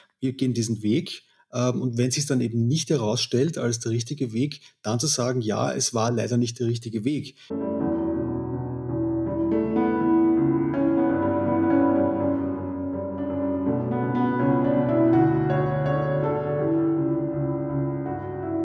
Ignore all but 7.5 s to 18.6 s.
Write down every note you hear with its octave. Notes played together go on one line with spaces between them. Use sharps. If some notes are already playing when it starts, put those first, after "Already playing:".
Already playing: F#2 E3 G3 A3
G3
E2 F#3
B2
B2
E2
E3 G3
A3
E3
B3
E3
C#2
E3 C#4
B3
G2
G3
E3 B3
B3
C#4
G2
G3
F#2
F#2
F#2 G3
D4
F#2
G3
B2 A3
B3
B2
B3
C#2 C#4
D4
B2
E4
D2 F#4
D2 C#5
D3 C#5
D3 A4
E3 G4
C#2
C#2
C#2
G2 F#4
E4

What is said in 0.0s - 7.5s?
Wir gehen diesen Weg. Ähm, und wenn es sich dann eben nicht herausstellt als der richtige Weg, dann zu sagen, ja, es war leider nicht der richtige Weg.